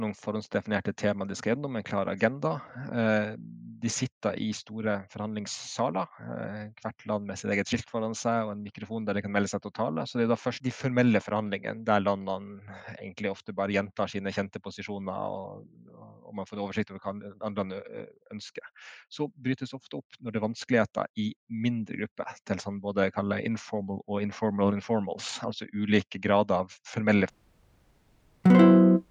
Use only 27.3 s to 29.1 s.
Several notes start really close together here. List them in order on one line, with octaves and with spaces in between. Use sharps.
F#3 B3 C5 E4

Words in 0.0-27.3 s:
noen forhåndsdefinerte tema de skal gjennom, en klar agenda. Eh, de sitter i store forhandlingssaler, eh, hvert land med sitt eget skilt foran seg og en mikrofon der de kan melde seg til å tale. Så det er da først de formelle forhandlingene der landene egentlig ofte bare gjentar sine kjente posisjoner, og, man får oversikt over hva andre land ønsker. Så brytes ofte opp når det er vanskeligheter i mindre grupper, til sånn både informal og informal informals, altså ulike grader av formelle